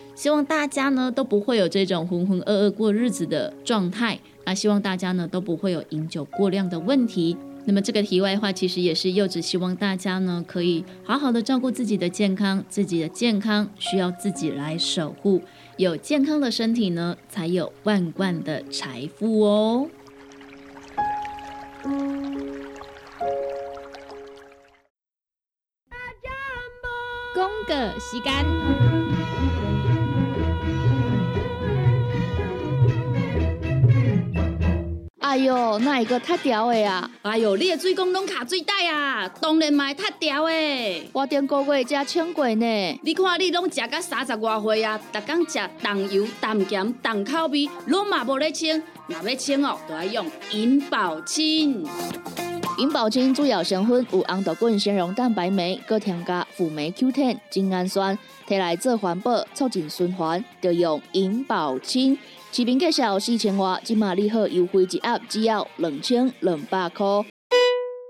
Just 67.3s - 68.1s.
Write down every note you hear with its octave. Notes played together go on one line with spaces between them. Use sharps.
B4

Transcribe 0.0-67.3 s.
希望大家呢都不会有这种浑浑噩噩过日子的状态。那希望大家呢都不会有饮酒过量的问题。那么这个题外话，其实也是柚子希望大家呢可以好好的照顾自己的健康，自己的健康需要自己来守护。有健康的身体呢，才有万贯的财富哦。公个时间。哟，那一个太屌的啊！哎哟，你的水工拢卡水袋啊，当然嘛太屌的。我顶个月才称过呢。你看你拢食到三十外岁啊，逐天食重油、重咸、重口味，拢嘛无咧清。若要清哦，就要用银保清。银保清主要成分有红豆根、纤溶蛋白酶，搁添加辅酶 Q10、精氨酸，摕来做环保、促进循环，就用银保清。市面价小四千外，今马利好优惠一盒只要两千两百块。